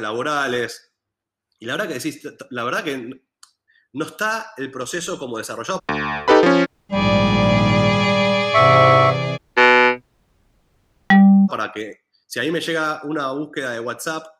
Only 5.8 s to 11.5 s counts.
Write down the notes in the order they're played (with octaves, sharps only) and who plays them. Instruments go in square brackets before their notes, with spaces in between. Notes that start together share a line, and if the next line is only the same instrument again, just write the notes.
[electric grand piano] D2
D#4 G4 A4 B4 B5
F3 C#4
[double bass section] A#1 G#2 D#3 [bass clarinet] G3 [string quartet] G#4 D5
[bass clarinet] G#2 [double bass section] C3 E3 [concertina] E5 C#6
[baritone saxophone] B2
[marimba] G3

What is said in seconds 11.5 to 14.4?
para que, si a mí me llega una búsqueda de WhatsApp